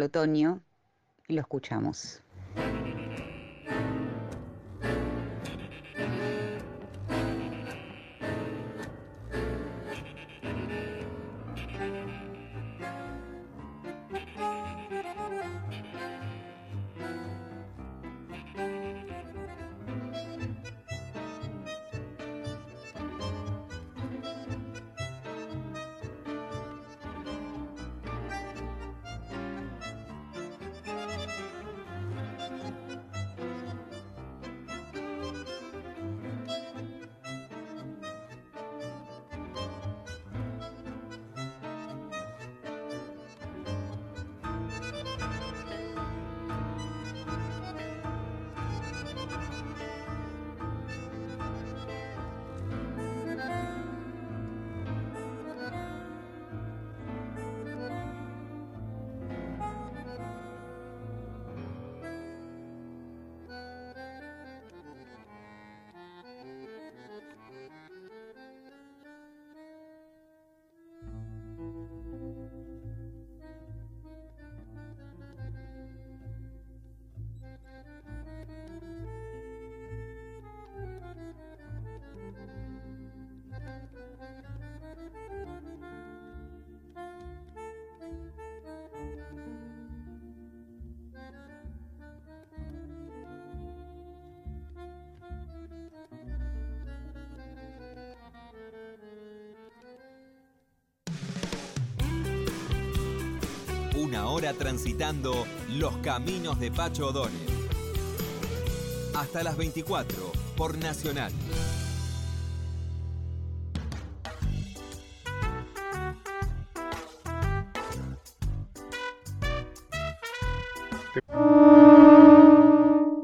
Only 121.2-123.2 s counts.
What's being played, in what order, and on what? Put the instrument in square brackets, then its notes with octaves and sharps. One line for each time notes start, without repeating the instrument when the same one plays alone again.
[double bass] D4 D#4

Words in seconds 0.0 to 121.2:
otoño y lo escuchamos. Una hora transitando los caminos de Pacho O'Donnell. Hasta las 24 por Nacional. ¿Te